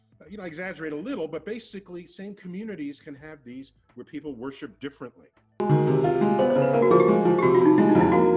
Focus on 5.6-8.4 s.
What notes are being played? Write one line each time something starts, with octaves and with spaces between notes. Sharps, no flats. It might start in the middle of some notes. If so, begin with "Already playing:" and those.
Already playing: G#3 F#4
D#3
C3
F4
G#3
B3 C5
C5
C#3
B4
A#3 A#4
F#4
F3 G#4
G4
G#3
F3
G4
C3 F#4
F4
C3
D#4
G#3 E4
D#4
F2
E4
A#3 F#4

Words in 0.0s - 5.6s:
you know I exaggerate a little but basically same communities can have these where people worship differently